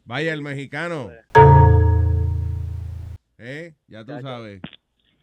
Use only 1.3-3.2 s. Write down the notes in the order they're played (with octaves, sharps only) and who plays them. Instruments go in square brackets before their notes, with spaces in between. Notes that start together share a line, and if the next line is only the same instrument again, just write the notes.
[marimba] E2 A2 C#3 A4 A#5 G#6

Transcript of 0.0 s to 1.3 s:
Vaya el mexicano.